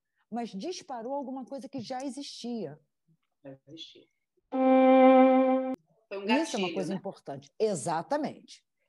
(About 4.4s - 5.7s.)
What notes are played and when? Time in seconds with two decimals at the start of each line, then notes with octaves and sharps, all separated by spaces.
4.57 C4